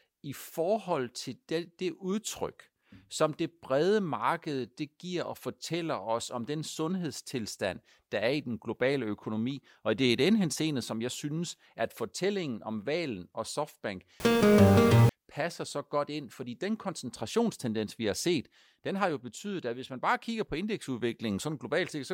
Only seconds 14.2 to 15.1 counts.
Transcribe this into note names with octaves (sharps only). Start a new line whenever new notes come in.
A#3
G#3
G2
A#3
A#2